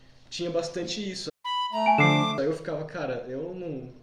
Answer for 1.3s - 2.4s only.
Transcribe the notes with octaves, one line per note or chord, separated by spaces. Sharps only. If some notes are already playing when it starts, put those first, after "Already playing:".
B5
A3 A#5
G#5 D7
D3 F3 D6 C7 D7 E7